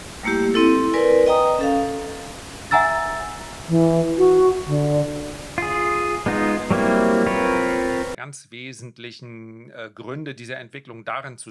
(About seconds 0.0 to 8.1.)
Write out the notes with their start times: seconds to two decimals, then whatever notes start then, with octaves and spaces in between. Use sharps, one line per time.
0.23 G3 A3 A#3 E4 G4
0.54 C4 E4 A4
0.94 A#4 B4 D5 G#5
1.27 D#5 G5 A#5 D#6
1.59 C#4 A4 F5
2.71 E5 F#5 G#5 A#5 E6 A6
3.68 E3
4.18 F#4
4.67 D3
5.58 F4 G#4
6.26 G#3 B3 D#4 F4
6.71 F#3 G3 A#3 C4 E4
7.26 C4 F4 A#4 B4 C#5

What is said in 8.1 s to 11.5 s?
ganz wesentlichen äh, Gründe dieser Entwicklung darin zu